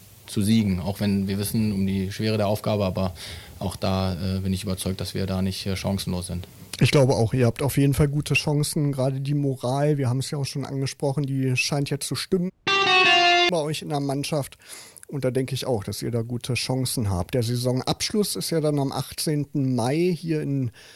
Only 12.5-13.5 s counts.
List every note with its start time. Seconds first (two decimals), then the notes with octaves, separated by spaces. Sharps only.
12.68 G4
12.87 F#4
13.05 F4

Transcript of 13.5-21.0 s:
bei euch in der Mannschaft. Und da denke ich auch, dass ihr da gute Chancen habt. Der Saisonabschluss ist ja dann am 18. Mai hier in